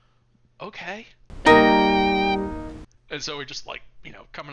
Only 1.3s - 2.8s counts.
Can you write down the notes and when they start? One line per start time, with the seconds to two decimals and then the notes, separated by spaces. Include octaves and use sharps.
1.46 G3 A#3 D#4 A#4 D#5 G5 A#5